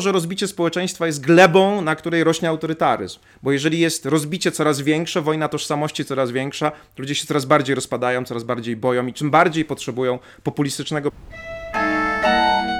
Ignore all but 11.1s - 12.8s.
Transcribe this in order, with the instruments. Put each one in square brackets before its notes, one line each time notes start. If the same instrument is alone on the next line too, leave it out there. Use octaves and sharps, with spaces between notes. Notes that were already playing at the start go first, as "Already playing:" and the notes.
[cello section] E5
[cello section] G3 D#4 F5 [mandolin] A3 G#5 [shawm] A4
[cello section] G3 A#3 E4 [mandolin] D#5 A5 A#5 [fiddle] F#5